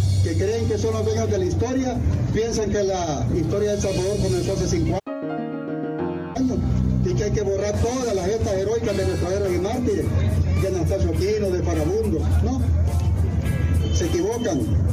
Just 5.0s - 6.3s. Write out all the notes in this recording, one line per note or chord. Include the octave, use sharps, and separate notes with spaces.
C#4 D#5
D#3
F5
A#3
C#4
D#3
D#3
F2